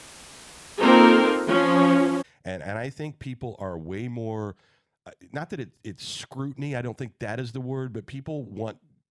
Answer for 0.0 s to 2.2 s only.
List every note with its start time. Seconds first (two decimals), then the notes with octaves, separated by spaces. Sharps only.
0.80 A#3 C4 D#4 F4 A4 A#4
1.47 F3 C#4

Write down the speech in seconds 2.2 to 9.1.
and and I think people are way more. Not that it, it's scrutiny. I don't think that is the word, but people want